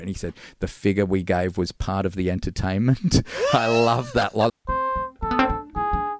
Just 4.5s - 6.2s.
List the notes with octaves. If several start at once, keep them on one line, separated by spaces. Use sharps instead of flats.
C4 C5
C4
C4 A4
B3
C4
D4
E4 G#4
D4